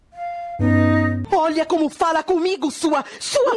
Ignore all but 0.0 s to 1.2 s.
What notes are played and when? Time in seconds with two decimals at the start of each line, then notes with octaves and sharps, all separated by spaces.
0.13 F5
0.59 G2 B3 C#4 D#4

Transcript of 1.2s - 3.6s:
Olha como fala comigo, sua. sua.